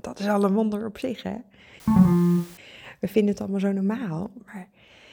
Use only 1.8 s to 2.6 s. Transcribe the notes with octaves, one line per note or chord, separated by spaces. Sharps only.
A3
F#3
F3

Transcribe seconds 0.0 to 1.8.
dat is al een wonder op zich, hè.